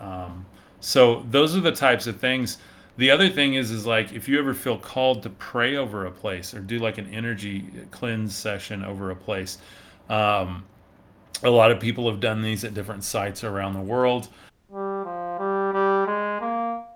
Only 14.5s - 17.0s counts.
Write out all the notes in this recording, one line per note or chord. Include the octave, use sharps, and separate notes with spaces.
G3
F3
G3
G3
G#3
A#3